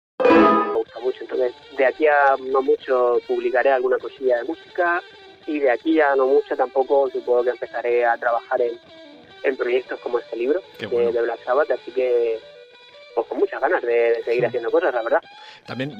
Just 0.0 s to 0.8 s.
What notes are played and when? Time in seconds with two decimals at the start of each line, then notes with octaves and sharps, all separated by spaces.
0.20 C5
0.25 B4
0.30 E4
0.35 A3
0.40 G#4